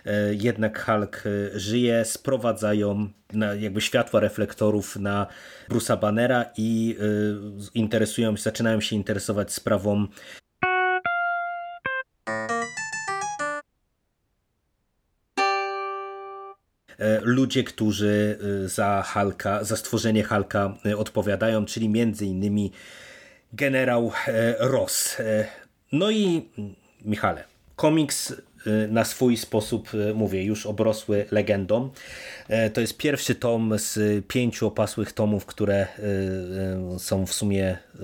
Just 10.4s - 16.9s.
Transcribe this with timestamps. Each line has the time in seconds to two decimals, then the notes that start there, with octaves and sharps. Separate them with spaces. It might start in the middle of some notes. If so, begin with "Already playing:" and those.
10.63 F#4
11.06 F5
11.86 C5
12.27 A2
12.49 A#3
12.62 B5
12.77 A5
12.93 A5
13.08 G4
13.21 G#5
13.39 D4
15.37 G4 D5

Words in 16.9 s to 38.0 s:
ludzie, którzy za Hulka, za stworzenie Hulka odpowiadają, czyli między innymi generał Ross. No i Michale, komiks na swój sposób, mówię, już obrosły legendą. To jest pierwszy tom z pięciu opasłych tomów, które są w sumie